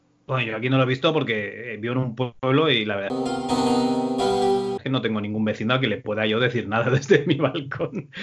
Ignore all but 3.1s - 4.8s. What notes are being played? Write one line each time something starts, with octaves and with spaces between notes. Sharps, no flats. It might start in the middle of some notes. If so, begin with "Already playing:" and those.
Already playing: C3 D#3 B3
F4
C3 D#3 B3 D#4
D4
D#4
B2 G3 B3 F4
G4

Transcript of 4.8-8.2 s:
es que no tengo ningún vecino que le pueda yo decir nada desde mi balcón.